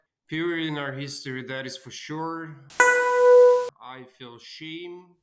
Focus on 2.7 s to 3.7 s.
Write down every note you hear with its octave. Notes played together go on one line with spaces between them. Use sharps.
B4